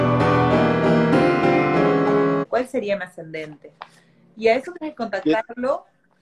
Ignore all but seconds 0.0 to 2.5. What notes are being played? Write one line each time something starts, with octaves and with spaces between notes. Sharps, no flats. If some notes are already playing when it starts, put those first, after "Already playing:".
Already playing: E2 B2 G3 B3 D4
E2 B2 G3 B3 D4
E3 G3 A#3 D#4
E3 G3 A#3 D#4
D3 G3 C4 F4
D3 G3 C4 F4
E3 G#3 C#4
E3 G#3 C#4